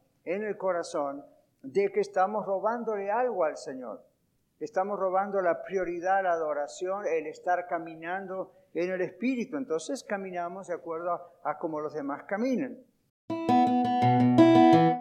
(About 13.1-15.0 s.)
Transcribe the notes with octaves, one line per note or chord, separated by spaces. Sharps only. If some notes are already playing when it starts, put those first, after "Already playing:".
E4
B3
B3
B3
B2
B2
E4
B3
E3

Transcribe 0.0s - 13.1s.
en el corazón de que estamos robándole algo al Señor. Estamos robando la prioridad, la adoración, el estar caminando en el Espíritu. Entonces caminamos de acuerdo a, a como los demás caminan.